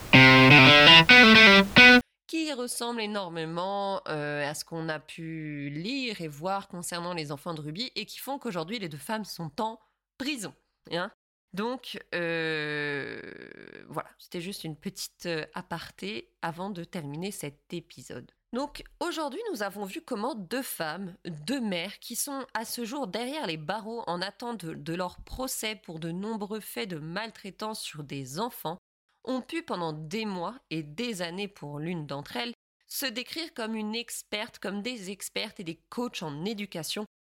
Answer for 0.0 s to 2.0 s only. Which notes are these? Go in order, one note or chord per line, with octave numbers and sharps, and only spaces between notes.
C3
D3
C3
D3
E3
B3
A3
A3
G3
B3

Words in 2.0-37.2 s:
qui ressemble énormément euh, à ce qu'on a pu lire et voir concernant les enfants de Ruby et qui font qu'aujourd'hui les deux femmes sont en prison. Hein donc euh, voilà, c'était juste une petite euh, aparté avant de terminer cet épisode. Donc aujourd'hui nous avons vu comment deux femmes, deux mères qui sont à ce jour derrière les barreaux en attente de leur procès pour de nombreux faits de maltraitance sur des enfants, ont pu pendant des mois et des années pour l'une d'entre elles se décrire comme une experte, comme des expertes et des coachs en éducation